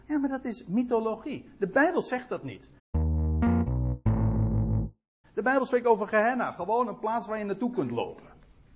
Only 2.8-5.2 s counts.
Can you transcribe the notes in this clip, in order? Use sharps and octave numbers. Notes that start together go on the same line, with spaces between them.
D#2
F2 A#3
B1
G#1 A2